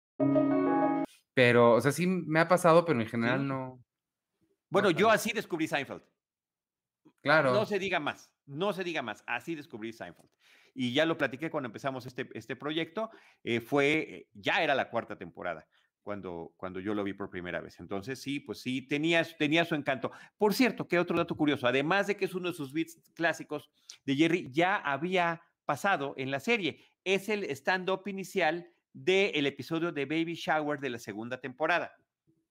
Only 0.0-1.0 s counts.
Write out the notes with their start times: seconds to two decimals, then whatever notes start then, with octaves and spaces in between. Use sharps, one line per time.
0.19 C#3 D#4
0.35 D#4
0.51 F#4
0.66 E3
0.82 D#4